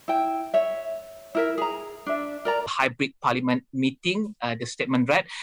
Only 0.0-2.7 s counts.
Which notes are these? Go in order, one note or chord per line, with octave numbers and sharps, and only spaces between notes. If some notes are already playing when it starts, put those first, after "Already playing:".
E4 G5
C#5 E5
E4 A#4 E5
G#4 A#5
D4 E5
A#4 D5 A#5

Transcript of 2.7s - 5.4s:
hybrid parliament meeting, uh, the statement read.